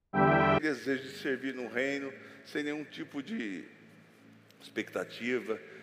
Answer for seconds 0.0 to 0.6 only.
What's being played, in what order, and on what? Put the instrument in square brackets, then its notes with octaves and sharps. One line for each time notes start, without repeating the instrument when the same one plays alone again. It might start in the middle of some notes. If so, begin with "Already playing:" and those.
[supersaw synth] E2 D3 G3 E5 G5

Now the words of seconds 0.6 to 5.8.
desejo de servir no reino, sem nenhum tipo de expectativa,